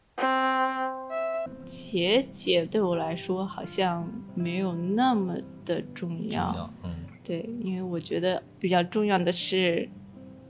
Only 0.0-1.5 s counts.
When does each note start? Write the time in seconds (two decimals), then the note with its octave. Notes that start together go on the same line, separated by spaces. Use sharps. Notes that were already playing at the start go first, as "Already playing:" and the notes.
0.18 C4
1.11 E5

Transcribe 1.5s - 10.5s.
节俭对我来说好像没有那么的重重要。嗯，对，因为我觉得比较重要的是